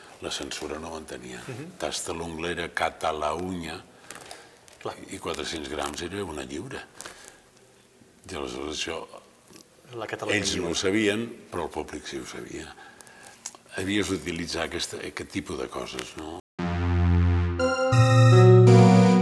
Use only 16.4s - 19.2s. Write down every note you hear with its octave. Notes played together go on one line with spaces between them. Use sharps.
F2
C4 F6
A#2 D#6 E6 A#6
F#3
F#3 A#3 B3 D7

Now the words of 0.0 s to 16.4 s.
la censura no ho entenien. Uh -huh. Tasta l'ungla era cata la unya Clar. i 400 grams era una lliure. I aleshores això, la ells no ho sabien, però el públic sí ho sabia. Havies d'utilitzar aquest, aquest tipus de coses, no?